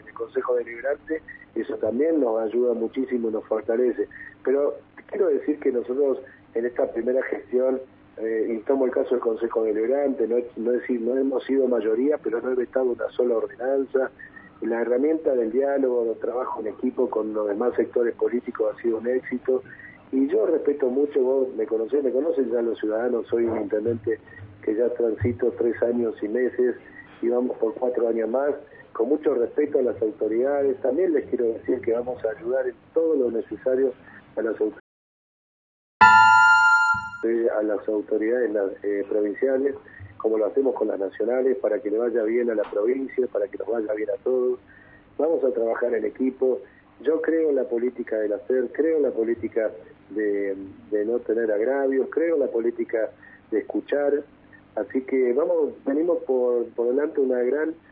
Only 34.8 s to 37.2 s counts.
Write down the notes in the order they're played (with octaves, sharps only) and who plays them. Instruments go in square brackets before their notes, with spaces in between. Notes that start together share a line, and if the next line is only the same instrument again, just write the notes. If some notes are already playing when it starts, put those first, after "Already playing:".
[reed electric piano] A5 B5 [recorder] F6